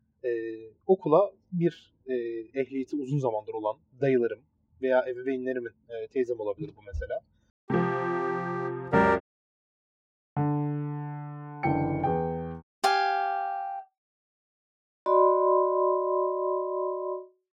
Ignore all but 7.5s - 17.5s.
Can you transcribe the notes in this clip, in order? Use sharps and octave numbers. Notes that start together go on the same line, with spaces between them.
C3 F3 G4
C#2 F#2 G4 A#4 D5
D3
F#1 D3 E3 D4 G5 C#7
E2 G#4 G5
G4 F5 G#5
F#4 D5 D#5 B5 C6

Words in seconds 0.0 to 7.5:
Ee, okula bir e, ehliyeti uzun zamandır olan dayılarım veya ebeveynlerimin, e, teyzem olabilir bu mesela,